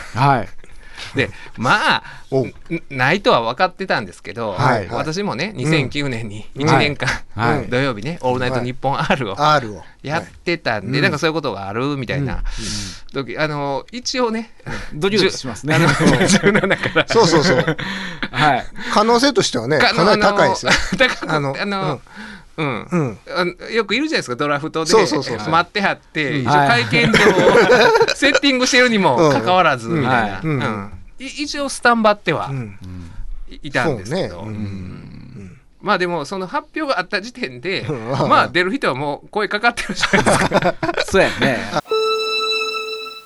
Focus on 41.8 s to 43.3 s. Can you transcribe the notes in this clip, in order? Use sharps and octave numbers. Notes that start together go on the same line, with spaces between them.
A4 E6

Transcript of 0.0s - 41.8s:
はいでまあないとは分かってたんですけど、はい。はい。私もね2009年にうん。1年間、はい。はい。土曜日ね「オールナイトニッポン R」を。やってたんで、うん。なんかそういうことがあるみたいな時、あの一応ねドキドキしますね。あの17から。そうそうそう。はい。可能性としてはね、かなり高いですよ。あの高くあのあの、うんうん。あのよくいるじゃないですかドラフトで。待ってはって、会見場を セッティングしてるにもかかわらずうんみたいな、うん。うん。い一応スタンバってはうん。いいたんですけど、ね。うん。うんまあでもその発表があった時点で、 うん。まあ出る人はもう声かかってるじゃないですか。そうやね。